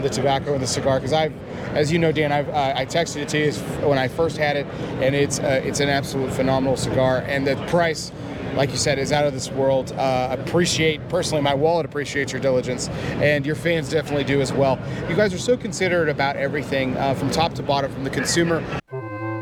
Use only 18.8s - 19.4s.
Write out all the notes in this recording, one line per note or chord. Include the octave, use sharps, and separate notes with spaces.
C3 C5
A2
G#2
A2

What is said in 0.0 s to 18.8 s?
of the tobacco in the cigar. Because I've, as you know, Dan, I've, uh, I texted it to you when I first had it, and it's uh, it's an absolute phenomenal cigar. And the price like you said, is out of this world. Uh, appreciate personally, my wallet appreciates your diligence, and your fans definitely do as well. You guys are so considerate about everything uh, from top to bottom, from the consumer,